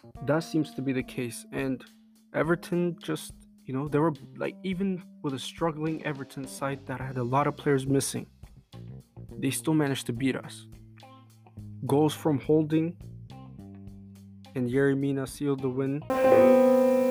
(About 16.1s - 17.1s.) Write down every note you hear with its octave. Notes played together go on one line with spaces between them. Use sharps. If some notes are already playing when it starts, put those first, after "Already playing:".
Already playing: C4
C4
B3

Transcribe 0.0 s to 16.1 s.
that seems to be the case. And Everton just, you know, they were like, even with a struggling Everton side that had a lot of players missing, they still managed to beat us. Goals from Holding and Yerry Mina sealed the win.